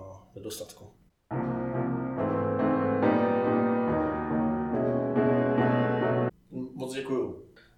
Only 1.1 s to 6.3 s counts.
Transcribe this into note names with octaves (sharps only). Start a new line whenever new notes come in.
C2 C3 F3 A#3
C2 C3 F3 A#3
G#2 E3 A3 C4
G#2 E3 A3 C4
A#2 G3 B3 D#4
A#2 G3 B3 D#4
D#2 D#3 F#3 A#3 D#4
D#2 D#3 F#3 A#3 D#4
B2 G#3 C#4 E4
B2 G#3 C#4 E4
B2 F#3 A3
B2 F#3 A3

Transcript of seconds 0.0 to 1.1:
nedostatku.